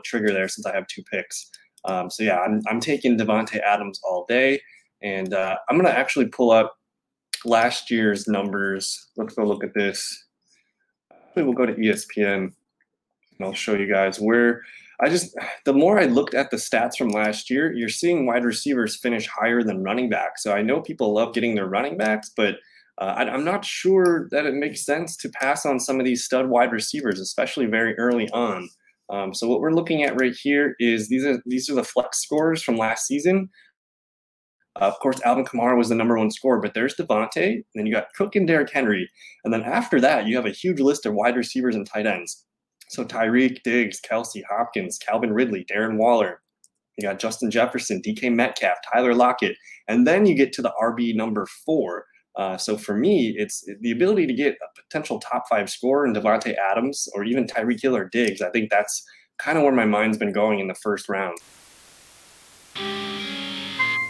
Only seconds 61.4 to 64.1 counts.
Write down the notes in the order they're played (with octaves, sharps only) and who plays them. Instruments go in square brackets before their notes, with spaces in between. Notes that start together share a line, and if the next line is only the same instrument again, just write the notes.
[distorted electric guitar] F#2 D3 [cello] G#3 G4
[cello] G3 C#4 [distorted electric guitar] G#4 A#4
[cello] A#2 [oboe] C6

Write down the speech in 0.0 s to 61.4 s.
trigger there since I have two picks. Um, so yeah, I'm I'm taking Davante Adams all day, and uh, I'm gonna actually pull up last year's numbers. Let's go look at this. We'll go to ESPN, and I'll show you guys where I just the more I looked at the stats from last year, you're seeing wide receivers finish higher than running backs. So I know people love getting their running backs, but uh, I, am not sure that it makes sense to pass on some of these stud wide receivers, especially very early on. Um, so what we're looking at right here is these are these are the flex scores from last season. Uh, of course, Alvin Kamara was the number one scorer, but there's Davante, then you got Cook and Derrick Henry, and then after that, you have a huge list of wide receivers and tight ends. So Tyreek, Diggs, Kelce Hopkins, Calvin Ridley, Darren Waller. You got Justin Jefferson, DK Metcalf, Tyler Lockett, and then you get to the RB number four. Uh, so for me, it's the ability to get a potential top five scorer in Davante Adams or even Tyreek Hill or Diggs. I think that's kind of where my mind's been going in the first round.